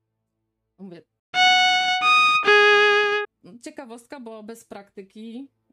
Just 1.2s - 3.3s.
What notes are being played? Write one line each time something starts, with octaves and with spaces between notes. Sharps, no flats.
F#5
D#6
G#4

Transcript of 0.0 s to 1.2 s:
Mówię,